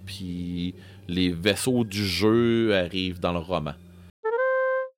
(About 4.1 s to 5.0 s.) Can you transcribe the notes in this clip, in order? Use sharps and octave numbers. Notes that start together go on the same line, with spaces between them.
A4
A#4
C5